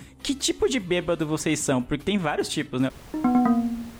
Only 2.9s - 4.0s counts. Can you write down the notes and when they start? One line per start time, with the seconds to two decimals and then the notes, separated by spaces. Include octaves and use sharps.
3.14 D#4
3.24 B3
3.35 B3
3.45 A#3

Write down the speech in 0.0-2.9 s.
Que tipo de bêbado vocês são? Porque tem vários tipos, né?